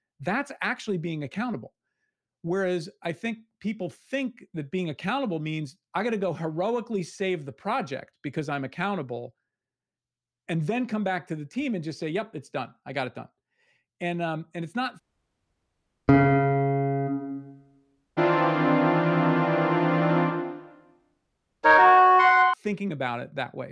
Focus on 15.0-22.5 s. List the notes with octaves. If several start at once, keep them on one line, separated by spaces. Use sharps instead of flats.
C#3
D#3 E3 C4 D4 F4
D#4 A#4 C#5
F#4
F#5 C6